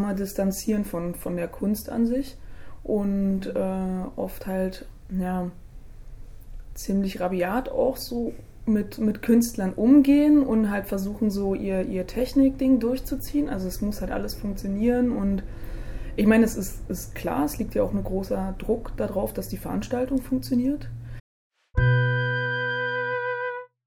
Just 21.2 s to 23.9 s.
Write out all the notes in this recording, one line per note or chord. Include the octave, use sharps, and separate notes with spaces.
B2 B4 G6